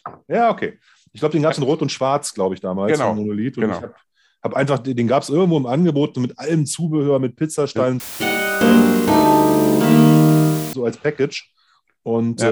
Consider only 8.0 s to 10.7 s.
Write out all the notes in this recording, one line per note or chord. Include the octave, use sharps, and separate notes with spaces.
G3 D#5 F#5
G2 F#3 G#3 A#3 C5
D2 G3 A3 D#4 A4
D#3 A#3 E5